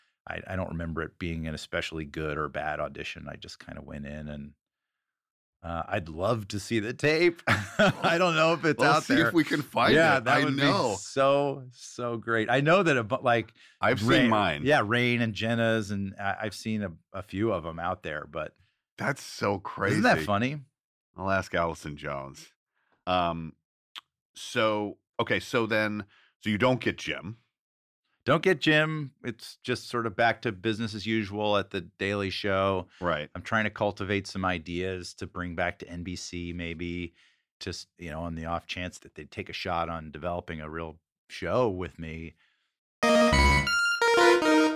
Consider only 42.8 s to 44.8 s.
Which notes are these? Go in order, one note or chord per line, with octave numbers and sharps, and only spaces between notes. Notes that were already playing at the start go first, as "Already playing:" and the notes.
A#3 D#5
C#2 B5 C#7
F6
A#4
F4 A#4 B4
D#4 A#4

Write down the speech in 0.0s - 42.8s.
I, I don't remember it being an especially good or bad audition. I just kind of went in and uh, I'd love to see the tape. I don't know if it's Well, out see there. if we can find yeah, it. that I would know. be so so great. I know that about like I've seen Rainn- mine. Yeah, Rainn and Jenna's, and I- I've seen a, a few of them out there. But That's so crazy. isn't that funny? I'll ask Allison Jones. Um, so okay, so then, so you don't get Jim. Don't get Jim. It's just sort of back to business as usual at the Daily Show. Right. I'm trying to cultivate some ideas to bring back to NBC, maybe just, you know, on the off chance that they'd take a shot on developing a real show with me.